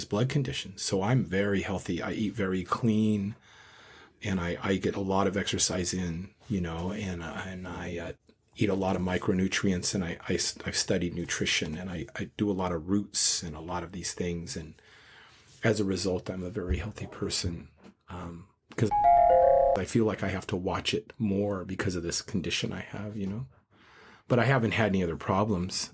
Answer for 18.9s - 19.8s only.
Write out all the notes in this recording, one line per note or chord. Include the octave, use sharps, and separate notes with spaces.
G#5
F5
E5
C5
C#5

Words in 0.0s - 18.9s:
blood condition. So I'm very healthy. I eat very clean and I, I get a lot of exercise in, you know, and, uh, and I, uh, eat a lot of micronutrients and I, I, have studied nutrition and I, I do a lot of roots and a lot of these things. And, as a result, I'm a very healthy person um, because